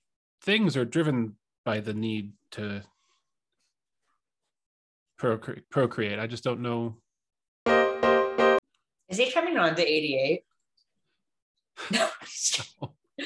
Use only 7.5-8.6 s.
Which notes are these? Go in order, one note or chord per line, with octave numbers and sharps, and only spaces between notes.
A#3 G4 C5 D#5
A#3 G4 C5 D#5
A#3 G4 C5 D#5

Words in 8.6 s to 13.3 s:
Is he coming on to 88? No.